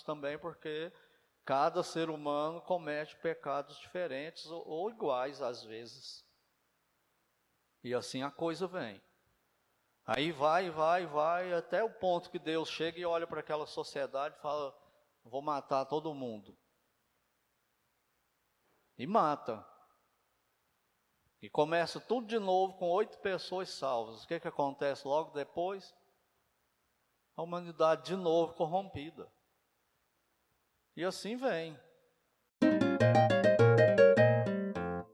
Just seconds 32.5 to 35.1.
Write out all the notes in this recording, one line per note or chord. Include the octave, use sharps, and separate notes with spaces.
C4 D#4
G3
C#4 F4
A#2 C5 D#5
D#5 G5
G3 C#5 F5
C5 D#5
A#2 A#4 C#5
C5 D#5
G3
A#4 C#5
A#2 C5 D#5
G3
F2